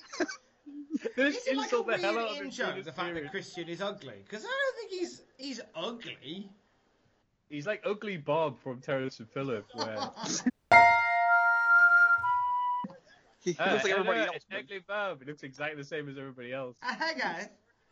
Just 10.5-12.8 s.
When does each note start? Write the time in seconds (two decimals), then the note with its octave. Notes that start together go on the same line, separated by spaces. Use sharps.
10.72 F5 A#5 C7
11.29 F6
12.23 B5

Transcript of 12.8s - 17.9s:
He Uh, looks like everybody hello, else. Ugly Bob. He looks exactly the same as everybody else. Uh, hey guys.